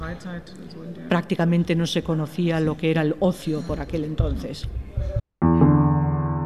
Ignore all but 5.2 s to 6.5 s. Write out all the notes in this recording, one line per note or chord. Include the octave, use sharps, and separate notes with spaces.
E2
D3